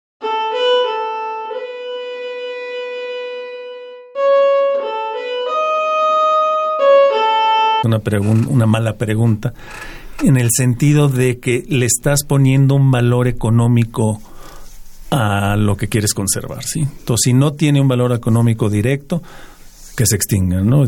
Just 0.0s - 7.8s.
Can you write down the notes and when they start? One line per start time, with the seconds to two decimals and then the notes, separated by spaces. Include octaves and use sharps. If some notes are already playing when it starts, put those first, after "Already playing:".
0.21 A4
0.53 B4
0.86 A4
1.53 B4
4.16 C#5
4.81 A4
5.15 B4
5.48 D#5
6.79 C#5
7.12 A4